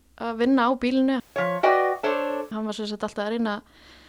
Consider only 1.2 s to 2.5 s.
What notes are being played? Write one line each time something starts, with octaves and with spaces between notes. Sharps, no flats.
F3 C#5
F#4 B4 D5 D#5 G5
D4 A4 C5 C#5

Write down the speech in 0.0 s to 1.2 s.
að vinna á bílinu.